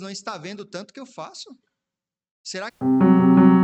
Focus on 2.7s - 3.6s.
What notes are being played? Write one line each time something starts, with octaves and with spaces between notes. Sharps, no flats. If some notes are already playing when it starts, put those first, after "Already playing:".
C3
F#3
C3
F#3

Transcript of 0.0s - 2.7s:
não está vendo tanto que eu faço? Será